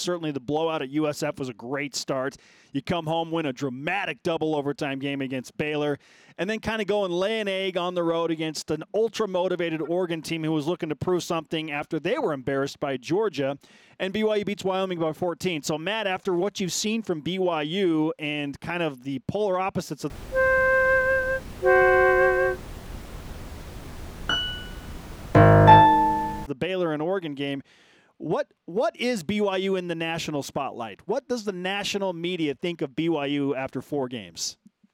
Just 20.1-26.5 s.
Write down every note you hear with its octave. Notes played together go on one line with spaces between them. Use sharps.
C5
F#4 C5
F#6
G#1
A5